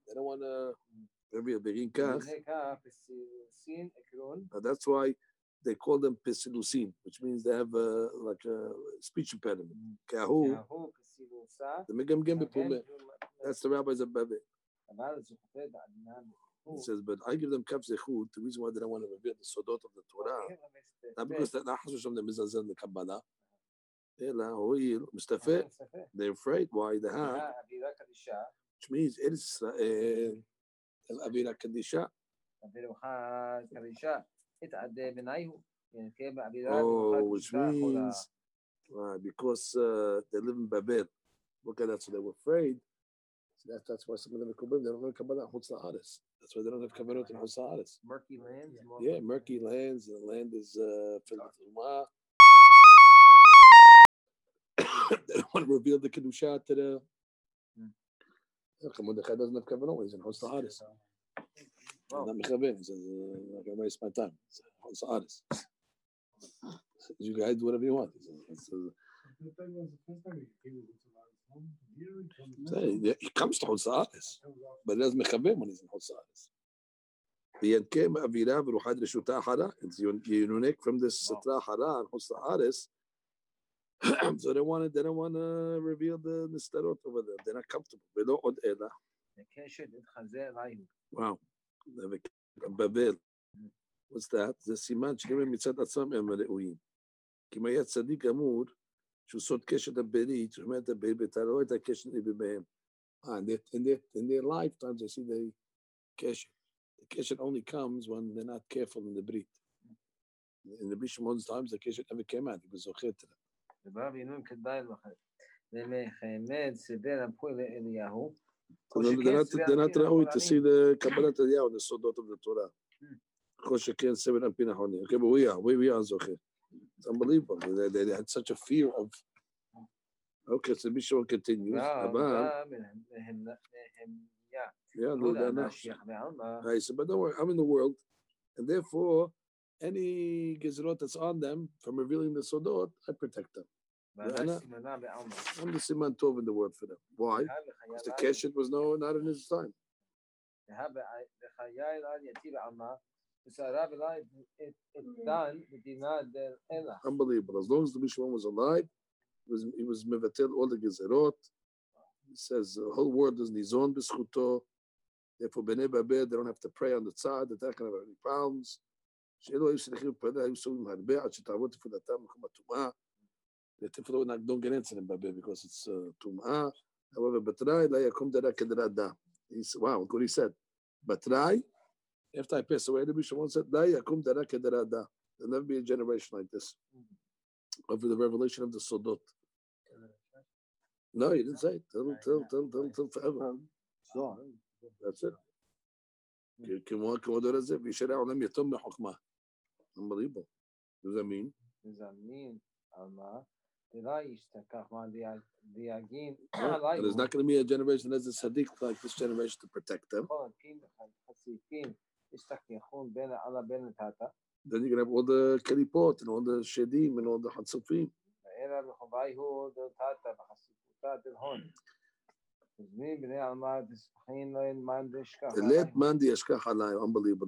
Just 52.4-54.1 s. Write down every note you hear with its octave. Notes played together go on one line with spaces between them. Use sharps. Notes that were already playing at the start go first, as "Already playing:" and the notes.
Already playing: C#6
C#6
D#6
C#6
D#6
C#6
C6
A#5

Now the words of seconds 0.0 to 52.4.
They don't want to uh, that's why they call them pesilusin, which means they have a, like a speech impediment. Kahu. That's the rabbis of Bebe. He says, but I give them kaf zechut. The reason why they don't want to reveal the sodot of the Torah, not because they're not hashush the mizazel the Kabbalah. Oh, they're afraid. Why? Which means it is Israel. Avera Kadisha. Oh, which means uh, because uh, they live in Babel. Okay, that's So they were afraid. So that, that's why some of them are They don't know Kabbalah Chutz La'aretz. That's why they don't have Kabbalah in Chutz La'aretz. Murky lands. Yeah, yeah murky lands. The land is uh,